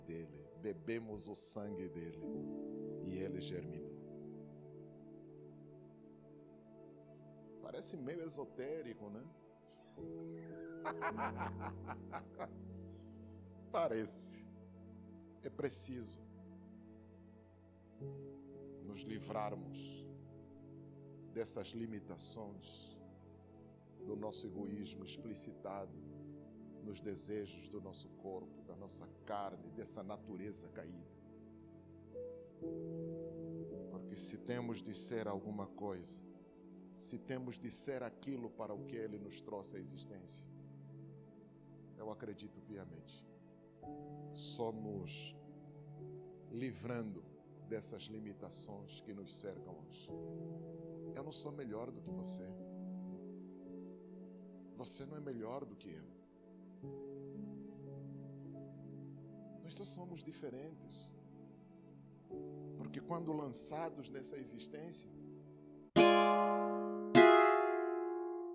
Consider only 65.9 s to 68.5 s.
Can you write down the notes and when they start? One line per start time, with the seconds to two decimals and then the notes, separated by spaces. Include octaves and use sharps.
65.96 G#3 F4 D5 G#5
67.15 F4 F#4 G#4 E5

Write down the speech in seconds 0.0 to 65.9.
dele, bebemos o sangue dele e ele germinou. Parece meio esotérico, né? Parece. É preciso nos livrarmos dessas limitações do nosso egoísmo explicitado nos desejos do nosso corpo, da nossa carne, dessa natureza caída. Porque se temos de ser alguma coisa, se temos de ser aquilo para o que Ele nos trouxe à existência, eu acredito piamente, só nos livrando dessas limitações que nos cercam hoje. Eu não sou melhor do que você. Você não é melhor do que eu. Nós só somos diferentes. Porque quando lançados nessa existência,